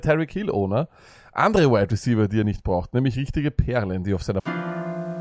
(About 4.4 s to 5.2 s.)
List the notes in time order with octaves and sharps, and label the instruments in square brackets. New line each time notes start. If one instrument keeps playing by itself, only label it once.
[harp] E3 F3 D4 F4